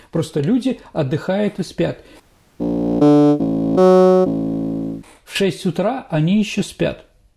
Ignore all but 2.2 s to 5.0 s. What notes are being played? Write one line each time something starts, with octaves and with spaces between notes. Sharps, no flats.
A#1
D3
A1
F#3
A1